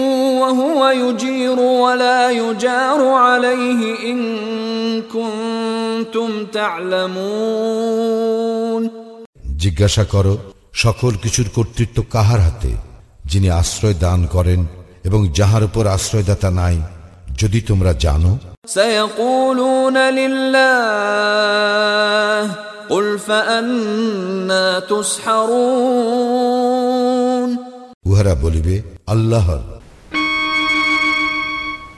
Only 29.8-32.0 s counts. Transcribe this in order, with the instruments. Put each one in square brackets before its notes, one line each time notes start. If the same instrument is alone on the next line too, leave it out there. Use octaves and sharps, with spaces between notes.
[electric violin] D#4 C#6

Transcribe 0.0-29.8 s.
وهو يجير ولا يجار عليه إن كنتم تعلمون জিজ্ঞাসা করো সকল কিছুর কর্তৃত্ব কাহার হাতে যিনি আশ্রয় দান করেন এবং যাহার উপর আশ্রয়দাতা নাই যদি তোমরা জানো سيقولون لله قل فأنا تسحرون উহারা বলিবে আল্লাহ